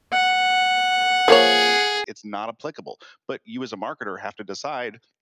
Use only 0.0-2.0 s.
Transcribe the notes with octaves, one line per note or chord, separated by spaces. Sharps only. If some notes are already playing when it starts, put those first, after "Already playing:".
F#5
F3 A#3 G#4 C#5